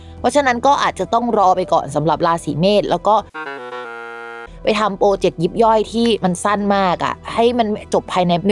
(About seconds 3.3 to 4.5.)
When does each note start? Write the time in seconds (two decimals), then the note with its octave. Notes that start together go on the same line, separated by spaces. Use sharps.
3.34 D#3
3.46 C#3
3.58 B2
3.71 B2
3.85 A#2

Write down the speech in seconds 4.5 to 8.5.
ไปทำโปรเจกต์ยิบย่อยที่มันสั้นมากอะ่ะ ให้มันจบภายใน